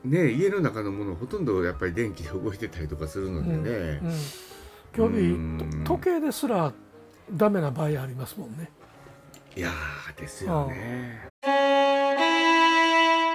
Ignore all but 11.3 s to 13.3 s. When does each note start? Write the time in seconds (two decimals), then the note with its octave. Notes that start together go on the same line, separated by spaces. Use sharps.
11.44 C#4
12.18 E4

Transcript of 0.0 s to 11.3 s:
ね家の中のものほとんどやっぱり電気で動いてたりとかするのでね、うん、今うん日時計ですらダメな場合ありますもんね。いやーですよね。